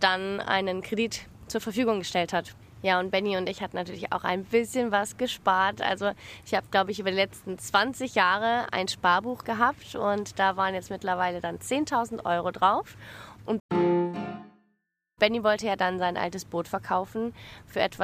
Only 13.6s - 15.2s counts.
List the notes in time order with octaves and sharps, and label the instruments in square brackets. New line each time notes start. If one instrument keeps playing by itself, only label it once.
[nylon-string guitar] D3 G#3 D4 G#4 D5 [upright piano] F3
[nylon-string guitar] D3 F3 G#3 D4 F4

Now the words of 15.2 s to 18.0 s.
Benny wollte ja dann sein altes Boot verkaufen für etwa